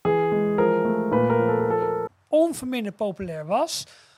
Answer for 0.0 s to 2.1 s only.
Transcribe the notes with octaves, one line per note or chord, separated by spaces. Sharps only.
E3 G#4
G#3
F3 A#4
A3
A#2 B4
A#4
F3
A4
A#4
F3 A4
A#4